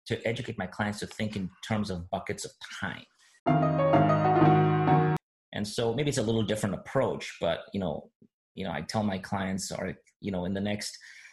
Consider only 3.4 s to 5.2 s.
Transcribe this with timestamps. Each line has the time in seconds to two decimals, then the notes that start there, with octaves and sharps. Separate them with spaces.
3.46 F2 D#3 F5
3.62 D#5
3.78 C#5
3.93 G#2 D#3 F5
4.09 D#5
4.25 F#4
4.36 F4
4.41 G#2 D#3 F#4
4.87 F#2 F#4
4.91 D#3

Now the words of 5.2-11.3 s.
And so maybe it's a little different approach, but you know, you know, I tell my clients, or you know, in the next,